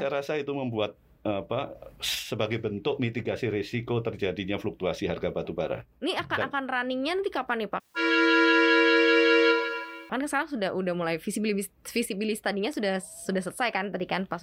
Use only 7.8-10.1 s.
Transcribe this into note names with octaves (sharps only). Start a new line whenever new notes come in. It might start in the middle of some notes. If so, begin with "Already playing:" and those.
E4 A#4 C#5